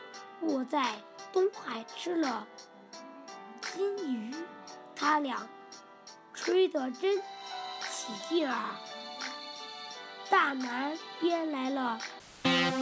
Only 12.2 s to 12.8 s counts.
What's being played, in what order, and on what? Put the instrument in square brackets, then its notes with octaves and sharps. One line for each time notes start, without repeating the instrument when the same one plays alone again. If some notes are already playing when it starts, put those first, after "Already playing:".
[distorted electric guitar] F3 [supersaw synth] C4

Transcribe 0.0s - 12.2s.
我在东海吃了金鱼，他俩吹得真起劲儿。大南边来了